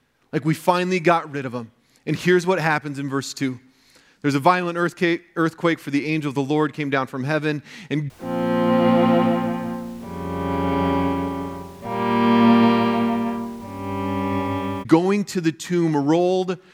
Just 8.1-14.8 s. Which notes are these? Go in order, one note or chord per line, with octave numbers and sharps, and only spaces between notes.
A#2 F3 C4
F2 C#3 G3 C#4
A#2 G3 A#3
G2 G3 C#4